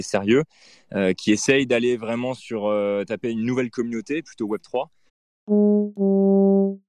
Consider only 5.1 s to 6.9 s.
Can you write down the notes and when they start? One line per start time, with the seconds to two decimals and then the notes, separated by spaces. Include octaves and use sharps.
5.50 G#3
5.99 G3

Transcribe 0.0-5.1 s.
sérieux, qui essaye d'aller vraiment sur taper une nouvelle communauté plutôt Web 3